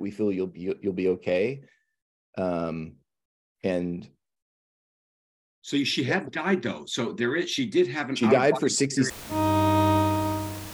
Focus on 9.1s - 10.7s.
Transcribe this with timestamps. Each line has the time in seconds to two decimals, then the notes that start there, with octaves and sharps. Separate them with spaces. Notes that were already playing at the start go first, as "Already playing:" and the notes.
9.32 G2 D#4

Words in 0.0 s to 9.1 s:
we feel you'll be you'll be okay um, and So she had died though. So there is she did have an She died for 60 experience.